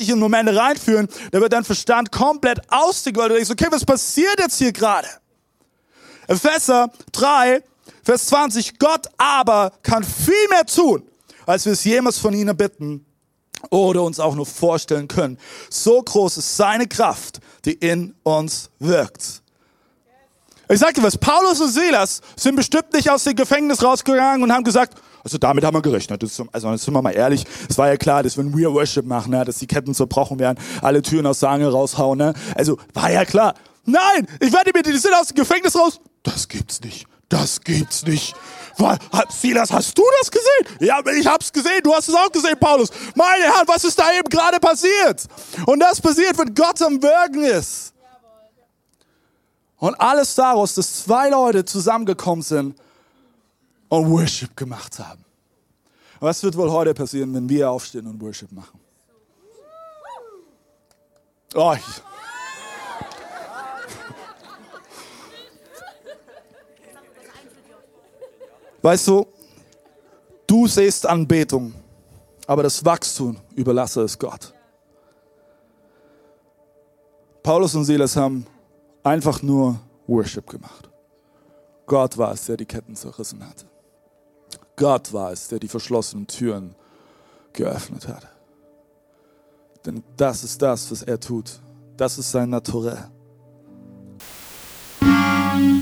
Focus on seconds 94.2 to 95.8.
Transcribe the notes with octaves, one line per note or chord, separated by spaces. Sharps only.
G2 F#3 A#3 C#4 D4 C#6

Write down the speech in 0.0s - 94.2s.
dich in Momente reinführen, da wird dein Verstand komplett weil du denkst, okay, was passiert jetzt hier gerade? Epheser 3, Vers 20, Gott aber kann viel mehr tun als wir es jemals von ihnen bitten oder uns auch nur vorstellen können. So groß ist seine Kraft, die in uns wirkt. Ich sag dir was, Paulus und Silas sind bestimmt nicht aus dem Gefängnis rausgegangen und haben gesagt, also damit haben wir gerechnet. Das, also jetzt sind wir mal ehrlich, es war ja klar, dass wenn wir Worship machen, ne, dass die Ketten zerbrochen werden, alle Türen aus Sange raushauen. Ne? Also war ja klar. Nein, ich werde mir, die sind aus dem Gefängnis raus. Das gibt's nicht. Das gibt's nicht. Silas, hast du das gesehen? Ja, ich hab's gesehen. Du hast es auch gesehen, Paulus. Meine Herren, was ist da eben gerade passiert? Und das passiert, wenn Gott am Wirken ist. Und alles daraus, dass zwei Leute zusammengekommen sind und Worship gemacht haben. Was wird wohl heute passieren, wenn wir aufstehen und Worship machen? Oh, ich Weißt du, du siehst Anbetung, aber das Wachstum überlasse es Gott. Paulus und Silas haben einfach nur Worship gemacht. Gott war es, der die Ketten zerrissen hatte. Gott war es, der die verschlossenen Türen geöffnet hat. Denn das ist das, was er tut. Das ist sein Naturell.